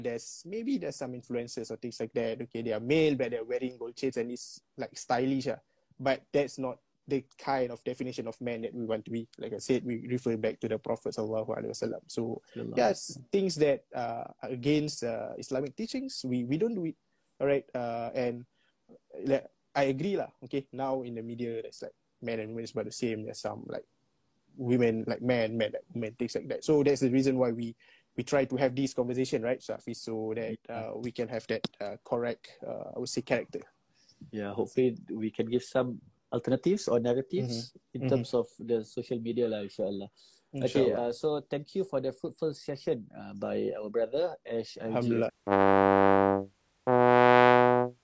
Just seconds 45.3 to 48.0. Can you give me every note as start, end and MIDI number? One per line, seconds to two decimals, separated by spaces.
45.48 46.39 43
46.88 47.83 47